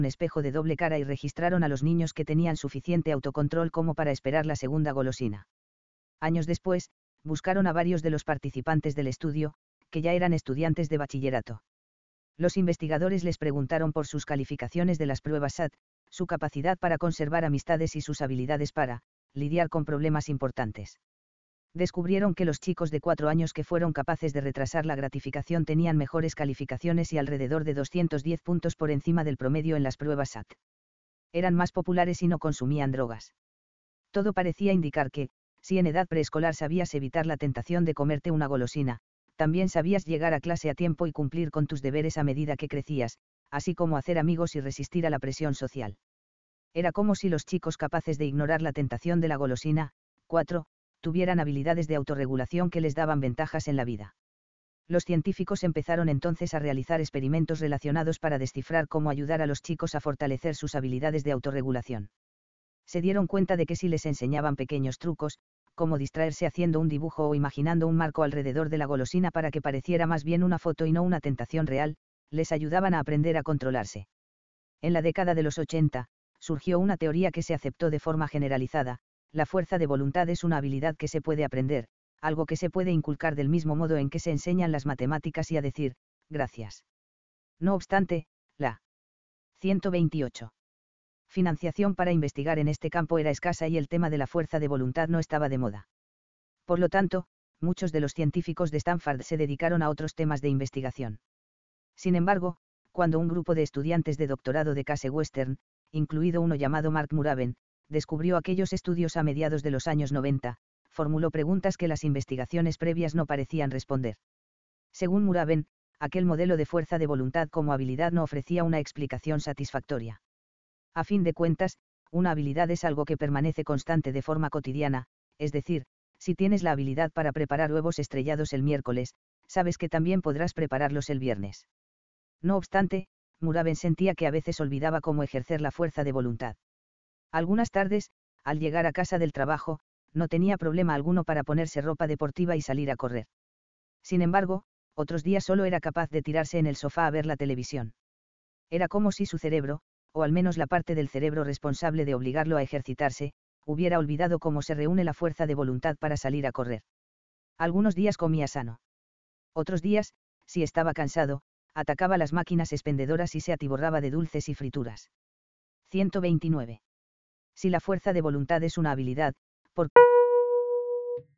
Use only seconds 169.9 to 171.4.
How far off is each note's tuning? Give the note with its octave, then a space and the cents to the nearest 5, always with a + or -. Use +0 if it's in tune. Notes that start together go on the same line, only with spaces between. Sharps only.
B4 -30